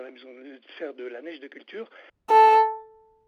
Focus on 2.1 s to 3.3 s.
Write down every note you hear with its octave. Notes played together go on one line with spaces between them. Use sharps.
A4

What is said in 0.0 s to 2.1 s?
maison, faire de la neige de culture.